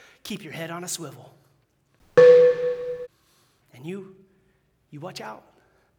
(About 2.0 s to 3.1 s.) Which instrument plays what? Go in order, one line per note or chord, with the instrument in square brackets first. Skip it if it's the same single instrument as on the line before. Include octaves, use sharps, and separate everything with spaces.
[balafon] B4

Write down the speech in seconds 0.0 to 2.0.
keep your head on a swivel.